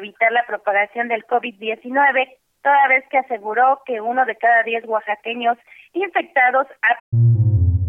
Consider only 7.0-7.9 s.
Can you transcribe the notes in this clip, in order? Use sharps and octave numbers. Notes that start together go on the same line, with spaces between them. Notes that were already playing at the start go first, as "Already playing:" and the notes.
A#2
G#2
F2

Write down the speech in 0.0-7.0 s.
evitar la propagación del COVID-19, toda vez que aseguró que uno de cada diez oaxaqueños infectados ha